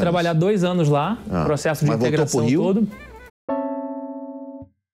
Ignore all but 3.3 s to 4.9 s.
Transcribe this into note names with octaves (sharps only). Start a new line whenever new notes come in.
C4 C#4 C#5 E5 A5